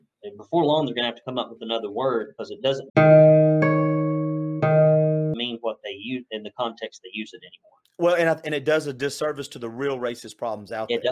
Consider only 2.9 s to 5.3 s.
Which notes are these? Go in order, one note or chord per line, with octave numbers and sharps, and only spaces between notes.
D#3
C#5
D#3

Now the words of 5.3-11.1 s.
mean what they use in the context they use it anymore. Well, and and it does a disservice to the real racist problems out it there.